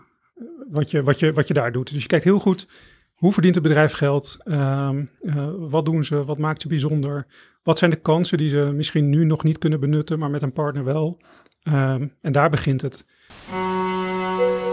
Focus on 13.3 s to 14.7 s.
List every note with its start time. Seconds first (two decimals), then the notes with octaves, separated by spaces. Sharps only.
13.50 F#3
14.39 B4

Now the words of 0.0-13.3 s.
wat, je, wat, je, wat je daar doet. Dus je kijkt heel goed hoe verdient het bedrijf geld? Uh, wat doen ze? Wat maakt ze bijzonder? Wat zijn de kansen die ze misschien nu nog niet kunnen benutten, maar met een partner wel? Um, en daar begint het.